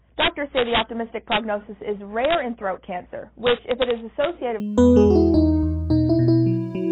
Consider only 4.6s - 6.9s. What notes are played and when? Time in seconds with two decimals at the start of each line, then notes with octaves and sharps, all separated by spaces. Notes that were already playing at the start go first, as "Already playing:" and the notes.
Already playing: G#3
4.78 E2 B3 B4
4.96 G#3 G#4
5.06 E2 F#4
5.15 E4
5.34 E2 D#4
5.62 E2
5.90 B2 D#4
6.09 E4
6.19 B2
6.28 E4
6.46 F#3
6.75 F#3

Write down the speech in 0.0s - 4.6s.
Doctors say the optimistic prognosis is rare in throat cancer, which, if it is associated